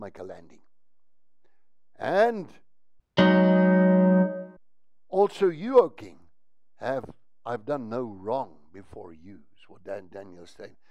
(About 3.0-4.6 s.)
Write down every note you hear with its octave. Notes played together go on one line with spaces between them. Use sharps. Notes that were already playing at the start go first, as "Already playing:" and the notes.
F#3 G#3 D#4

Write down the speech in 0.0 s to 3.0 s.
make a landing. And